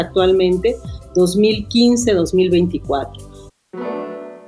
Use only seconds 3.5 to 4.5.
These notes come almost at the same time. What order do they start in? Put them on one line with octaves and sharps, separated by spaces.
F#3 B3 A3 D4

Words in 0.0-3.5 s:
actualmente, 2015-2024